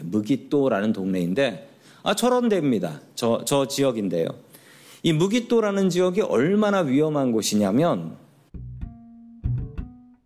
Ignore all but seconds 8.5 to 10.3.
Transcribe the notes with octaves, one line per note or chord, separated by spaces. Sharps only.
B1
A#3
A#1 B2
D3 A3
B3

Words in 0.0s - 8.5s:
무기또라는 동네인데 아 저런 데입니다. 저 저 지역인데요. 이 무기또라는 지역이 얼마나 위험한 곳이냐면